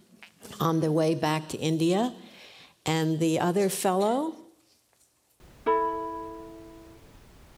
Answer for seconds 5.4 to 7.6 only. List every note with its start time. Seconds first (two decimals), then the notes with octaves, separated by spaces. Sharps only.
5.66 E4 A4 B5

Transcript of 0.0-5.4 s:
on their way back to India, and the other fellow